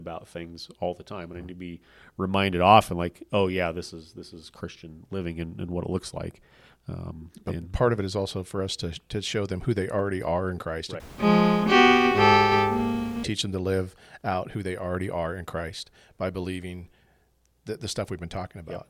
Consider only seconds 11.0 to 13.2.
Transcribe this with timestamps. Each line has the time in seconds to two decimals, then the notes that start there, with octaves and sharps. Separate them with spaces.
11.20 F3 G#3
11.68 B3 F#4 G4
12.14 G#2 G4 A4
12.70 A#3